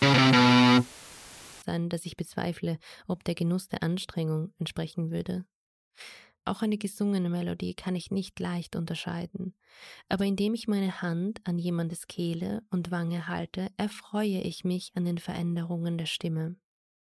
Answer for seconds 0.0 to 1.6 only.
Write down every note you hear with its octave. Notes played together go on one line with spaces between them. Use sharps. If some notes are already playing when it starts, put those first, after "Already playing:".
C#3
B2
C3
B2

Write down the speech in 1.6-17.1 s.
sein, dass ich bezweifle, ob der Genuss der Anstrengung entsprechen würde. Auch eine gesungene Melodie kann ich nicht leicht unterscheiden, aber indem ich meine Hand an jemandes Kehle und Wange halte, erfreue ich mich an den Veränderungen der Stimme.